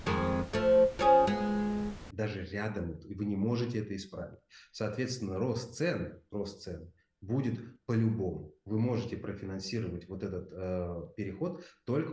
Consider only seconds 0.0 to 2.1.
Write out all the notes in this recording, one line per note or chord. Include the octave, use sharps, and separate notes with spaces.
F2 D#3 G#3
F3 A3
F3 C#4 G#4
G#3 B3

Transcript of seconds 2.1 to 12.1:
даже рядом, и вы не можете это исправить. Соответственно, рост цен, рост цен будет по-любому. Вы можете профинансировать вот этот э, переход только